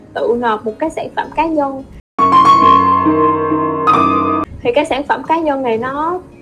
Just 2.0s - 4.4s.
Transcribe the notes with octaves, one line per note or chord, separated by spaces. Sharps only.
F#2 C#6
C6
C#6
F#2
D#3
D#3
D#6
F#2 D6